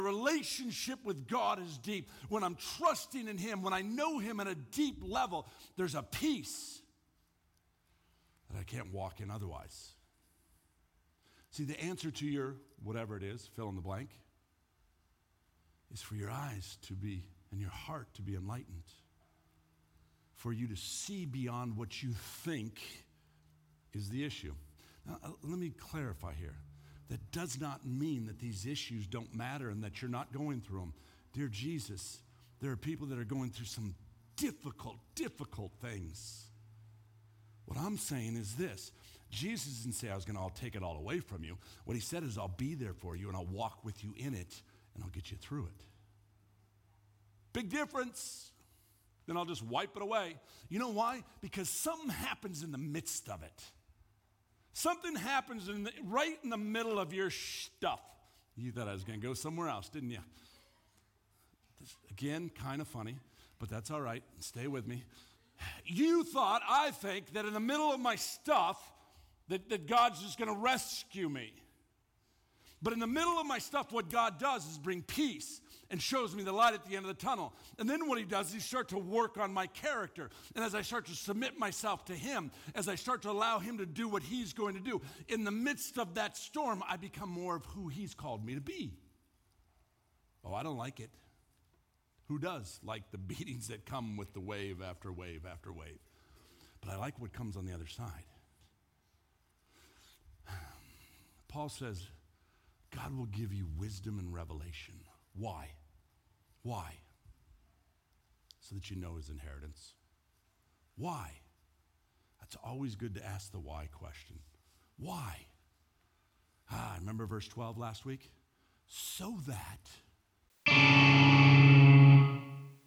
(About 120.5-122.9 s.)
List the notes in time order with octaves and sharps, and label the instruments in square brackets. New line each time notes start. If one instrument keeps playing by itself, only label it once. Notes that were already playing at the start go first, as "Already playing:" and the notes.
[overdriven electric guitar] C#3 D4